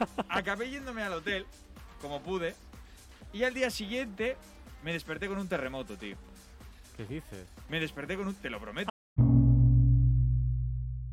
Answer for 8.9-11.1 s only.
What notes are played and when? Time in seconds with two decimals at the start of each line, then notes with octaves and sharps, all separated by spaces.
9.18 A#1 B2 A#3 C#4